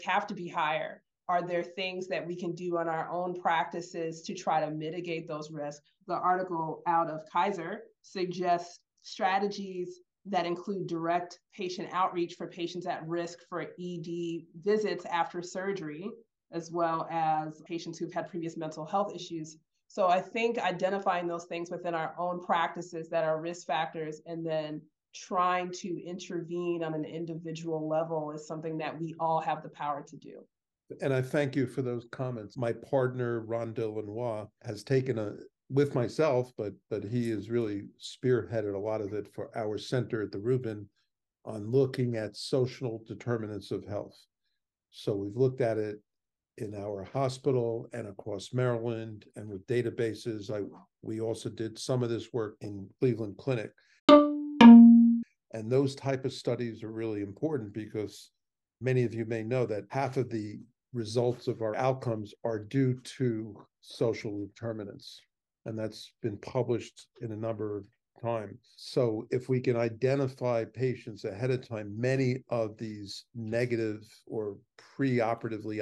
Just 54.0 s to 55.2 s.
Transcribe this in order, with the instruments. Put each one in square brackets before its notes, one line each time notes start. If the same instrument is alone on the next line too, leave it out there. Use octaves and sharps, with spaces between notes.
[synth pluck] D4
A#3